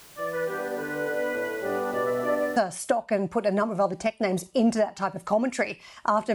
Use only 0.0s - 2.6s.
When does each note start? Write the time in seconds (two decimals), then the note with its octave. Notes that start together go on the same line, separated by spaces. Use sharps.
0.17 E3 D5
0.32 B4
0.46 G3 B3 D4 G4
0.61 B4
0.69 D5
0.76 D3 B4
1.04 B3 D4
1.33 A2
1.62 G3 B3 D4
1.91 B2 D5
2.06 E5
2.20 B3 D4 D5
2.35 D5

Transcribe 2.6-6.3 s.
uh, stock and put a number of other tech names into that type of commentary after